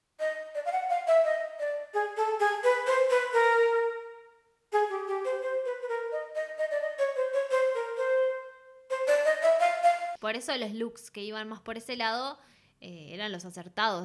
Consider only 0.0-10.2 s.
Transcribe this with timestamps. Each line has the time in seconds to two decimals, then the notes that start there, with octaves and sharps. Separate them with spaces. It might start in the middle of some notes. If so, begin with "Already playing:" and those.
0.20 D#5
0.55 D5
0.66 F5
0.72 F#5
0.90 F5
1.07 E5
1.24 D#5
1.59 D5
1.94 G#4
2.17 A4
2.40 G#4
2.64 B4
2.87 C5
3.10 B4
3.33 A#4
4.73 G#4
4.90 G4
5.08 G4
5.25 C5
5.42 C5
5.65 B4
5.82 B4
5.89 A#4
6.12 D#5
6.35 D#5
6.58 D#5
6.71 D5
6.81 D#5
6.99 C#5
7.16 C5
7.34 C#5
7.51 C5
7.75 A#4
7.97 C5
8.90 C5
9.08 D5
9.25 D#5
9.42 E5
9.60 F5
9.83 F5